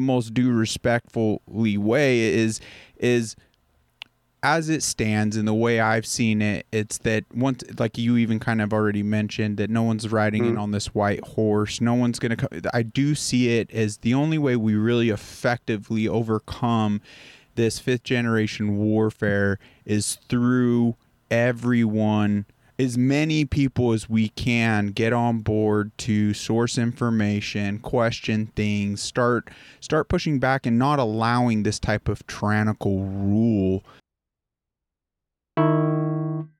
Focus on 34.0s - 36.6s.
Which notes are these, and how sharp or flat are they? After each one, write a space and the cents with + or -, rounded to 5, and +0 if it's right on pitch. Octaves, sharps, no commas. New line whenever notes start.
D#3 -20 E4 -5 C#6 +0